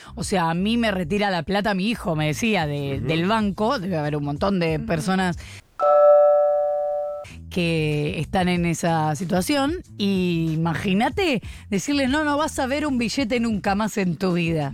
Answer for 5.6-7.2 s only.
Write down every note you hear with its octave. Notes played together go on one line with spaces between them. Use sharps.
D5 F#5 E6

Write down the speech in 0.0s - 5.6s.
O sea, a mí me retira la plata mi hijo, me decía, de- del banco. Debe haber un montón de personas